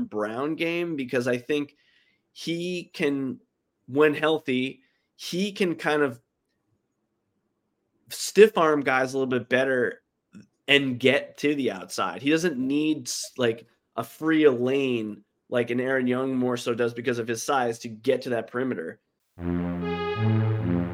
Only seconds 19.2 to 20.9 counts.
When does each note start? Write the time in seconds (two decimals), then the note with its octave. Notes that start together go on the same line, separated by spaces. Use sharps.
19.37 F2
19.80 G#4
20.14 A2
20.58 F2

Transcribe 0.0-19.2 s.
brown game because i think he can when healthy he can kind of stiff arm guys a little bit better and get to the outside. He doesn't need like a free lane like an Aaron Young more so does because of his size to get to that perimeter.